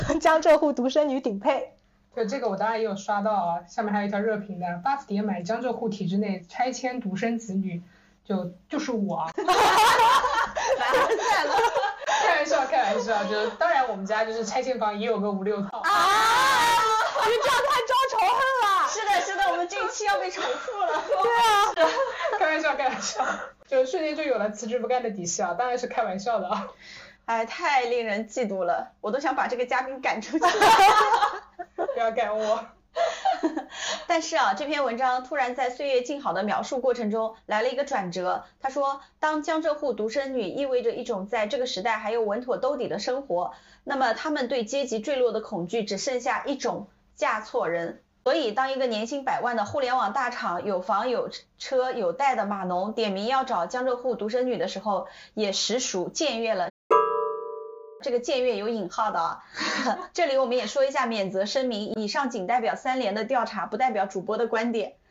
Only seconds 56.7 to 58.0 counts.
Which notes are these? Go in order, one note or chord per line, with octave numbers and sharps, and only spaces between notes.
G4 A4 A#4 D5 B5 D6